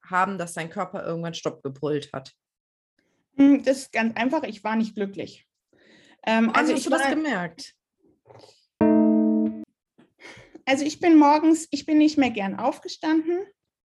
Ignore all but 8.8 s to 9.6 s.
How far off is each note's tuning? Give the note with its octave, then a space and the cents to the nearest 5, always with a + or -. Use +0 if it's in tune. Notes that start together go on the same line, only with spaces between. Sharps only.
A3 +0 D#4 +0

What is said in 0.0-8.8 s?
haben, dass dein Körper irgendwann Stopp gebrüllt hat? Hm, das ist ganz einfach. Ich war nicht glücklich. Ähm, also hast ich du das gemerkt?